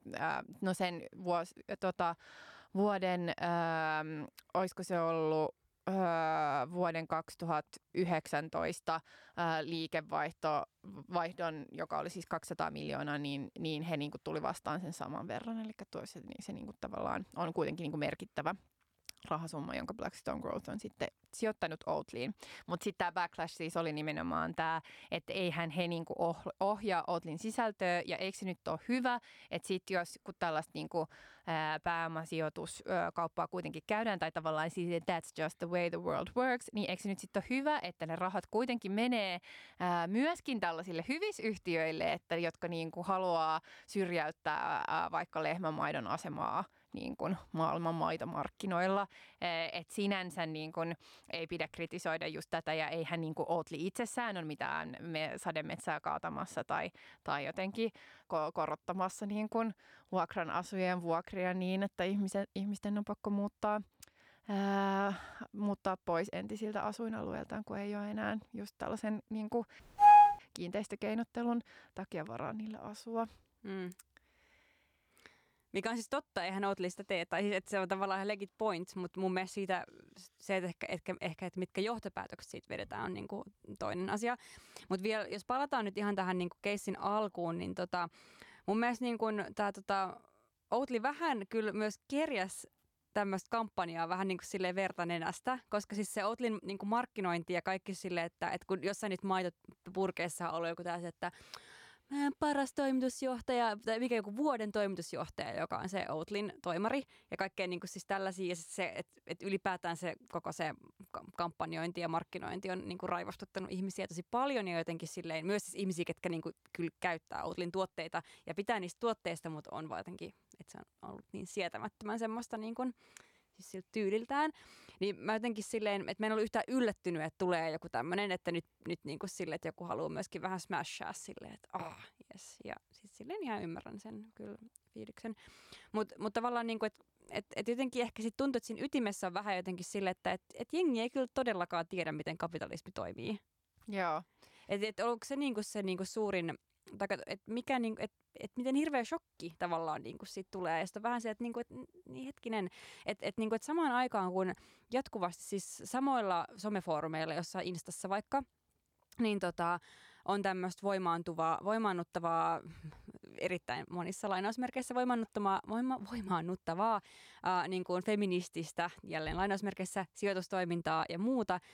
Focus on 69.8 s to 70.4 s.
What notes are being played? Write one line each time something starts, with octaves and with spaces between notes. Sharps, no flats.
G#5